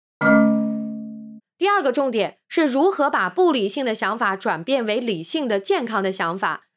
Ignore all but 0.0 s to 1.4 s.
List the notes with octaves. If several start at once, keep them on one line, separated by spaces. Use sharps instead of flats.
D3 A3 C#4 D#5 D6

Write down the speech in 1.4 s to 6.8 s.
第二个重点是如何把不理性的想法转变为理性的健康的想法。